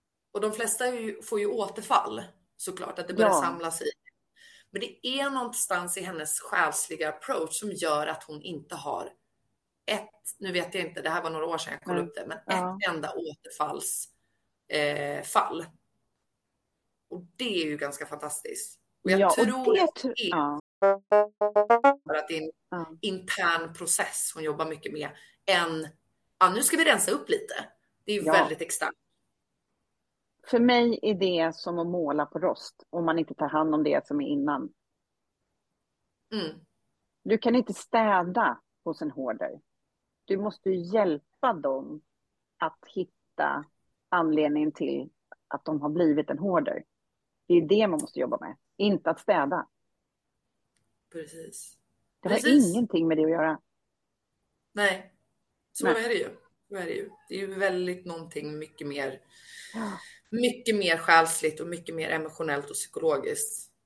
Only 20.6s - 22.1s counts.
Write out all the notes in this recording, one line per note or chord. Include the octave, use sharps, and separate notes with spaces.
G3
G#3
G#3
G#3
A#3
C#4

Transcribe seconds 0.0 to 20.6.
Och de flesta ju, får ju återfall såklart, att det börjar Ja. samla sig. Men det är någonstans i hennes själsliga approach som gör att hon inte har ett, nu vet jag inte, det här var några år sedan jag kollade Nej. upp det, men Ja. ett enda återfallsfall. Eh, fall. och det är ju ganska fantastiskt. Och jag Ja, och tror det att det är ja.